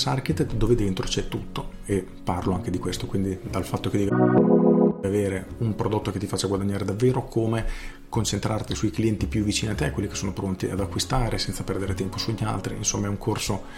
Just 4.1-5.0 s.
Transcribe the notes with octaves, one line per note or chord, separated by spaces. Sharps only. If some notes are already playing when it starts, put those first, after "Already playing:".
Already playing: B2 F#3 D#4 F#4
F3 G#3 B3